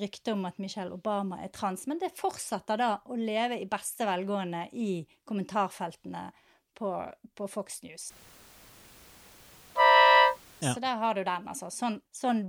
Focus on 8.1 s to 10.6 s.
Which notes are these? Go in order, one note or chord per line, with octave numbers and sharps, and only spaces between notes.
C5 D5 E5 A#5 B5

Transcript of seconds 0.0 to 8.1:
ryktet om at Michelle Obama er trans, men det fortsetter da å leve i beste velgående i kommentarfeltene på, på Fox News.